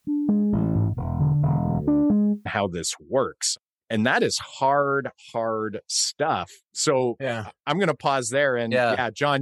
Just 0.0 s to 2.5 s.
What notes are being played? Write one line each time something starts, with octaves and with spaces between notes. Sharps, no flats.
D4
G#3
A1
G#2
E1
D3
E1
D2
D4
G#3